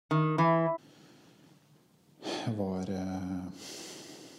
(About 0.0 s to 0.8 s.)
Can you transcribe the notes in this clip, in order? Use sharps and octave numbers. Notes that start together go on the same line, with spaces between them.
D#3
E3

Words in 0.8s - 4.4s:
var eh,